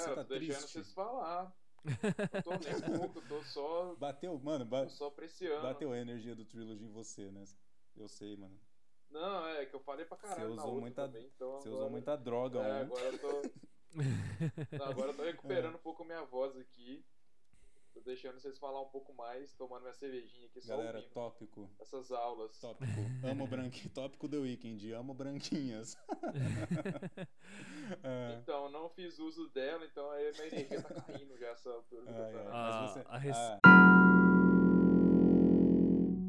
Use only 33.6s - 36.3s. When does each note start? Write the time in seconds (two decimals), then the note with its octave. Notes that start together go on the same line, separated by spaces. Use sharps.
33.64 F1 F#3 B5 F6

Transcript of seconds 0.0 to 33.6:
Cara, você eu tá tô deixando triste? vocês falar. Não tô nem pouco, tô só, Bateu, mano, ba- tô só apreciando. bateu a energia do Trilogy em você, né? Eu sei, mano. Não, é que eu falei pra caralho Você usou muita- também, então Você agora, usou muita droga é, agora eu tô... Não, agora eu tô recuperando um pouco minha voz aqui. Tô deixando vocês falar um pouco mais, tomando minha cervejinha aqui, só Galera, ouvindo tópico. essas aulas. Tópico. Amo branquinho. Tópico do Weekend. Amo branquinhas. É. Então, não fiz uso dela, então aí minha energia tá caindo já essa altura do Ai, ai. campeonato. A, Mas você- a, res- ah.